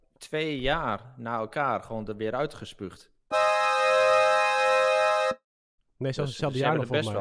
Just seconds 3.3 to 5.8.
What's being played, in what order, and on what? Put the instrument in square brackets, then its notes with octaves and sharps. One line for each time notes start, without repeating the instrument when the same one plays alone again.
[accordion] C5 D#5 G#5 D#6 E6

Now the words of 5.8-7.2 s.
Nee, zelfs Dus hetzelfde ze jaar nog best mij.